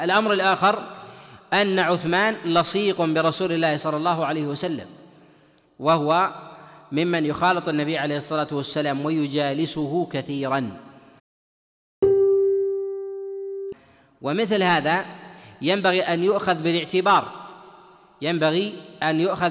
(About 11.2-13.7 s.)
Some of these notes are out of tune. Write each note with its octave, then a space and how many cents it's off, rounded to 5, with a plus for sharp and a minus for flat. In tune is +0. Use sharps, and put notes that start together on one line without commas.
G4 +0